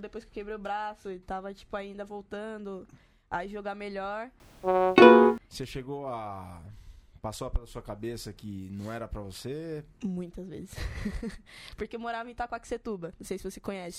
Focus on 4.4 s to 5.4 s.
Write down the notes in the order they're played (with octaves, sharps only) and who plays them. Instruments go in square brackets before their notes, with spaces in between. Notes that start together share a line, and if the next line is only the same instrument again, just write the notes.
[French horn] F#3
[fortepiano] A#3 F4 [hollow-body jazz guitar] F#4 B4 [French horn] G#4